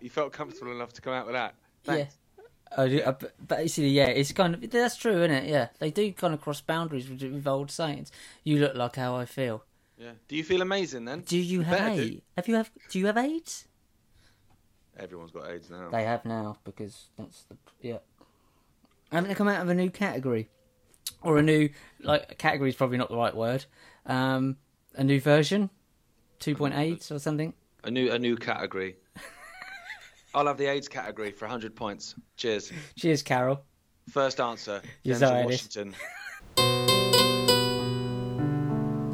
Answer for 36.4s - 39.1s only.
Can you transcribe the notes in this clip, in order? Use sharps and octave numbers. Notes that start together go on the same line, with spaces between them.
B2 C5
G3 C5
B4
B3 C5
B2 B4
B2
G3
D3
A3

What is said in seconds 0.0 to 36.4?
You felt comfortable enough to come out with that. Thanks. Yeah. Basically, yeah, it's kind of that's true, isn't it? Yeah, they do kind of cross boundaries with, with old sayings. You look like how I feel. Yeah. Do you feel amazing then? Do you have do. AIDS? Have you have? Do you have AIDS? Everyone's got AIDS now. They have now because that's the yeah. Haven't they come out of a new category, or a new like category is probably not the right word. Um, a new version, two point AIDS or something. A new a new category. I'll have the AIDS category for 100 points. Cheers. Cheers, Carol. First answer, Denzel Washington.